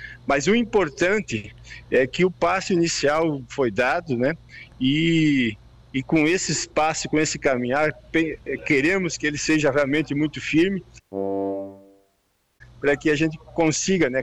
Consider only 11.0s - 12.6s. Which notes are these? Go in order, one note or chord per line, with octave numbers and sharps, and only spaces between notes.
G2